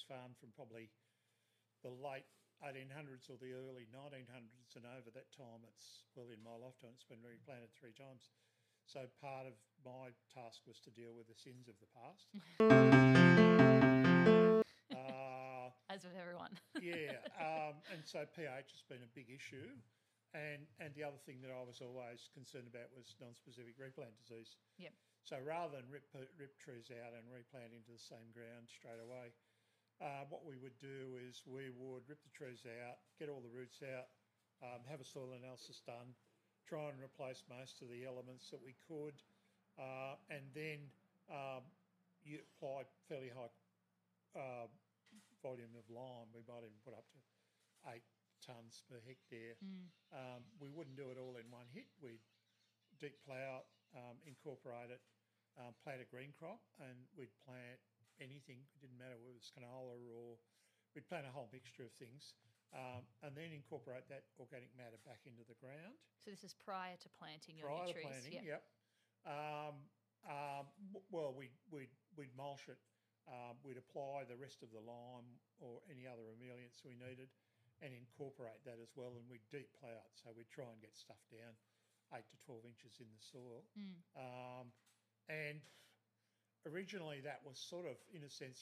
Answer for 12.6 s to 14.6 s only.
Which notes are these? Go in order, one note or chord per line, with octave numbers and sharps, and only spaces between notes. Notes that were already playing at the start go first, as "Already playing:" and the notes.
Already playing: A3
C3
C3
F3
A3
C3
C3
F3
A3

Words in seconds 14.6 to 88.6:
uh, As with everyone. yeah, um, and so pH has been a big issue, and and the other thing that I was always concerned about was non-specific replant disease. yep. So rather than rip rip trees out and replant into the same ground straight away, uh, what we would do is we would rip the trees out, get all the roots out, um, have a soil analysis done, try and replace most of the elements that we could, uh, and then um, you apply fairly high uh, volume of lime. We might even put up to eight tonnes per hectare. Um, we wouldn't do it all in one hit. We'd deep plough um, incorporate it, um, plant a green crop, and we'd plant anything. It didn't matter whether it was canola or we'd plant a whole mixture of things, um, and then incorporate that organic matter back into the ground So this is prior to planting your prior new to planting. Yep. Yep. Um, um, well, we'd, we'd, we'd mulch it. Um, we'd apply the rest of the lime or any other emollients we needed and incorporate that as well. And we'd deep plough it. So we'd try and get stuff down eight to 12 inches in the soil. Mm. Um, and originally that was sort of, in a sense,